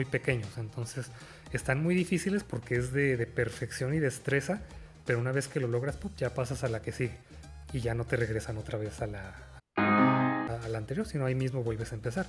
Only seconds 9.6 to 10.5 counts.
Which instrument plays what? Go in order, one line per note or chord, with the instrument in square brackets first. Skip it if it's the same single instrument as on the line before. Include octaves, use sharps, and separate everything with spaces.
[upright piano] G#2 [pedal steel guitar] C4 D#4 G#4
[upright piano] C3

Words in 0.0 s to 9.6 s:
pequeños. Entonces están muy difíciles porque es de, perfección y destreza. Pero una vez que lo logras, pues, ya pasas a la que sigue. Y ya no te regresan otra vez a la,